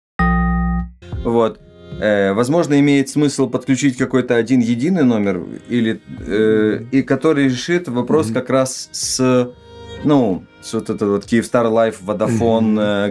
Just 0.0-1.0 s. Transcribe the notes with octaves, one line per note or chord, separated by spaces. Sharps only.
B1 F3 G5 D#6 A#6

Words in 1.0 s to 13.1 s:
Вот. Э, возможно, имеет смысл подключить какой-то один единый номер, или, э, и который решит вопрос mm-hmm. как раз с, ну, с вот это вот Киевстар, Life, Vodafone, угу.